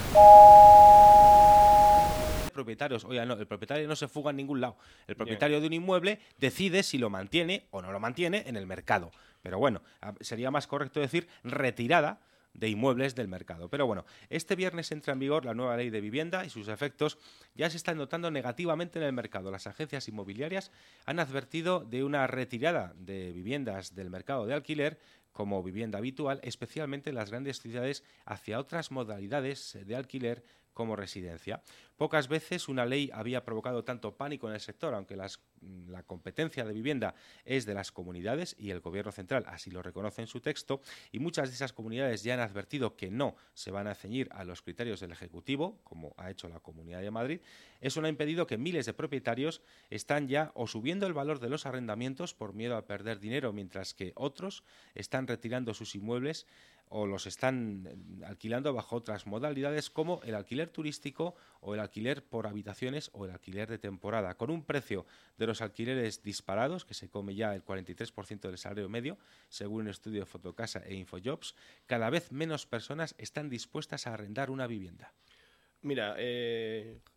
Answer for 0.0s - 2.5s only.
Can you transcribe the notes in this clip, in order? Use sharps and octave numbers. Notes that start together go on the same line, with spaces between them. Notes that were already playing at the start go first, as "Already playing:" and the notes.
D#5 G#5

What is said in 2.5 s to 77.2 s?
propietarios. Oiga, no, el propietario no se fuga en ningún lado. El propietario de un inmueble decide si lo mantiene o no lo mantiene en el mercado. Pero bueno, a- sería más correcto decir retirada de inmuebles del mercado. Pero bueno, este viernes entra en vigor la nueva ley de vivienda y sus efectos ya se están notando negativamente en el mercado. Las agencias inmobiliarias han advertido de una retirada de viviendas del mercado de alquiler como vivienda habitual, especialmente en las grandes ciudades, hacia otras modalidades de alquiler como residencia. Pocas veces una ley había provocado tanto pánico en el sector, aunque las- mm, la competencia de vivienda es de las comunidades y el Gobierno central así lo reconoce en su texto, y muchas de esas comunidades ya han advertido que no se van a ceñir a los criterios del Ejecutivo, como ha hecho la Comunidad de Madrid. Eso no ha impedido que miles de propietarios están ya o subiendo el valor de los arrendamientos por miedo a perder dinero, mientras que otros están retirando sus inmuebles o los están eh, alquilando bajo otras modalidades como el alquiler turístico o el alquiler por habitaciones o el alquiler de temporada, con un precio de los alquileres disparados que se come ya el 43% del salario medio, según un estudio de Fotocasa e Infojobs, cada vez menos personas están dispuestas a arrendar una vivienda. Mira, eh,